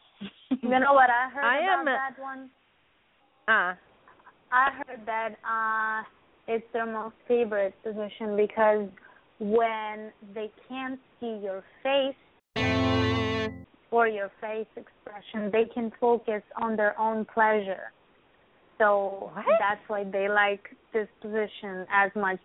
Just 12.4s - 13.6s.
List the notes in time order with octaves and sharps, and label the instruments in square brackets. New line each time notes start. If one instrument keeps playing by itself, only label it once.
[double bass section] F2 A2 C4 [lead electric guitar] A3